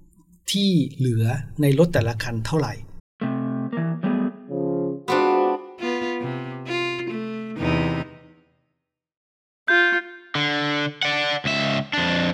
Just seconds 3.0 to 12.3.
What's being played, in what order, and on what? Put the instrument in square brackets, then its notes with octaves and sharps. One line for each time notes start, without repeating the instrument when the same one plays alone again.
[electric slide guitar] C3 A3
E3 A#3
F#3 G3 A3 B3 G#4
[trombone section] C#3 F3
[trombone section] G#3 F4 F#4 [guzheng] B3 C4 D4
[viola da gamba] B3 F4
C3
F4
A3
E2 C3 D#4
[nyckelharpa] F4 [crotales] G6
[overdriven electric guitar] D3
D5 F#5
C#2 E5
F2 D4